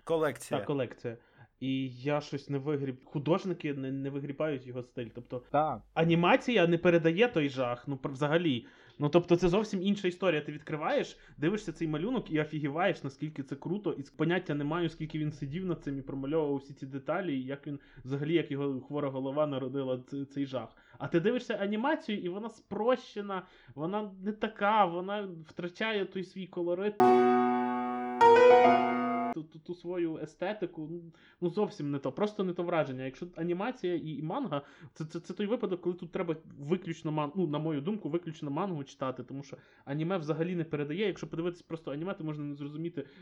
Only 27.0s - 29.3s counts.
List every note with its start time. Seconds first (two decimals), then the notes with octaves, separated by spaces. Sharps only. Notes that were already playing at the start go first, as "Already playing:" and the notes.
Already playing: B2 F#4
28.21 A#4
28.36 B4
28.50 F#5
28.64 B2 F5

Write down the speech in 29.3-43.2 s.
ту, ту, ту свою естетику. Ну, Ну зовсім не то, просто не то враження. Якщо анімація і, манга, це, це, це той випадок, коли тут треба виключно ман... ну, на мою думку, виключно мангу читати, тому що аніме взагалі не передає. Якщо якщо подивитись просто аніме, то можна не зрозуміти,